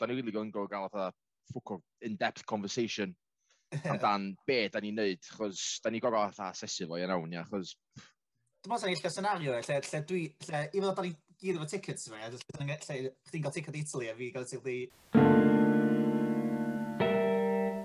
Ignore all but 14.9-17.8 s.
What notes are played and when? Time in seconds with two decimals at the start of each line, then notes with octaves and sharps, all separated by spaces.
15.15 D3 A3 A#3 D#4 F4
17.00 G3 A#4 E5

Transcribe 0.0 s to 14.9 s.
Da ni really going go gael fatha ffwc o in-depth conversation amdan be da ni'n neud, chos da ni gorau fatha asesu fo i'n awn, ia, chos... Dwi'n meddwl sy'n eich gael senario, lle, lle dwi, lle, i fod da ni gyd efo tickets yma, lle chdi'n cael ticket i Italy a fi gael ticket i